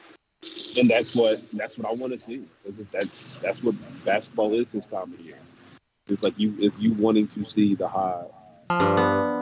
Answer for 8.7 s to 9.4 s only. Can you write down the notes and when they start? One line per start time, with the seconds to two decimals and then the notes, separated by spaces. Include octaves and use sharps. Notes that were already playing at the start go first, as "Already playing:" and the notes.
Already playing: F3
8.80 G2
8.97 B3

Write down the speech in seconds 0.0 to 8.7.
And that's what that's what I want to see. That's that's what basketball is this time of year. It's like you it's you wanting to see the high,